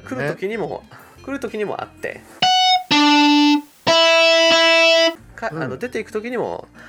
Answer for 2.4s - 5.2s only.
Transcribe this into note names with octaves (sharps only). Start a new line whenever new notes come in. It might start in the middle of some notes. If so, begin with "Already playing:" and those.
F#5
D4
E4
E4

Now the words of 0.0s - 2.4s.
だから来る時にも、来る時にもあって